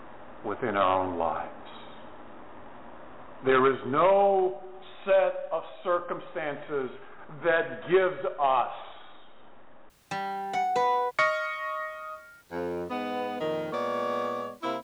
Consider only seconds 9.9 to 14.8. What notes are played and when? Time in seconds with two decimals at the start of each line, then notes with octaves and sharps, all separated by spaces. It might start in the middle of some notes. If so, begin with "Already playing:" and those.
10.11 G3
10.53 F#5
10.76 B4
11.19 D#5 C#6 F6 A#6 C#7
12.51 F2
12.89 G#2 G#3 B3
13.40 F2 A#2 D#3
13.71 A#2 G#3 B3 C#5 D5
14.63 C3 A#3 C4 E4